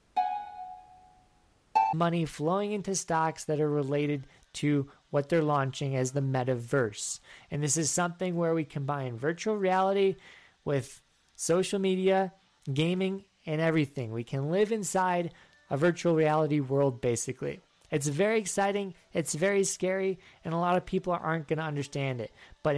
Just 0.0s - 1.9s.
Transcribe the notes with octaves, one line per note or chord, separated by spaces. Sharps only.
F#5 G#5
G5 A5